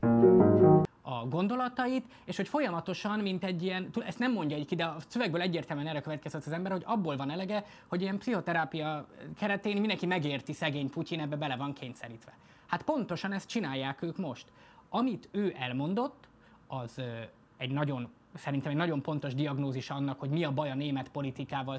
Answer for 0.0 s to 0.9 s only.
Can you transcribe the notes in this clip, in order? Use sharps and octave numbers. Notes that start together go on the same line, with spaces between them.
A#2
F#3 A#3
G#2
D#3 F#3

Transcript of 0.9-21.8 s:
a gondolatait, és hogy folyamatosan, mint egy ilyen, ezt nem mondja egy ki, de a szövegből egyértelműen erre következett az ember, hogy abból van elege, hogy ilyen pszichoterápia keretén mindenki megérti szegény Putyin, ebbe bele van kényszerítve. Hát pontosan ezt csinálják ők most. Amit ő elmondott, az egy nagyon szerintem egy nagyon pontos diagnózis annak, hogy mi a baj a német politikával,